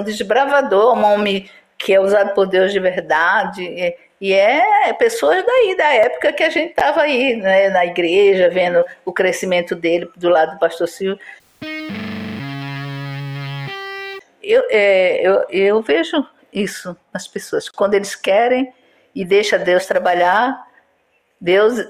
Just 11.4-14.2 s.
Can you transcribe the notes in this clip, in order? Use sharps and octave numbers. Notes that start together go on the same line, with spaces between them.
D#4
G2 A3
C#3
G4